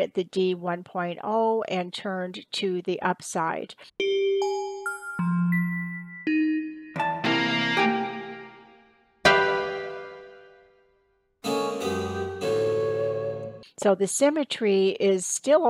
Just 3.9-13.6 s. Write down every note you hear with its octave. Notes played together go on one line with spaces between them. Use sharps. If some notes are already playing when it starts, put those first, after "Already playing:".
G4
G#5
F6
F3
B6
D#4
E2 A5
C3 E3 A#3 A#4
G4 G5 G#5
G4 B4 E5 F5 G5
D3 G#3 A#3 C#4
F#2 G#3 B3 G4
A1 D2 D3 C#5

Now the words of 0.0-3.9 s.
at the D 1.0 and turned to the upside.